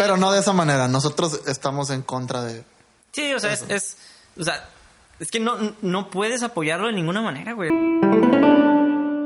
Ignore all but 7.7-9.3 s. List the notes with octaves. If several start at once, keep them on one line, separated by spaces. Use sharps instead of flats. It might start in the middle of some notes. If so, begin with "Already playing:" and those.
Already playing: E4
G3
A3
B3
C#4
D4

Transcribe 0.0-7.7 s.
Pero no de esa manera. Nosotros estamos en contra de... Sí, o sea, es, es, o sea, es que no, no puedes apoyarlo de ninguna manera, güey.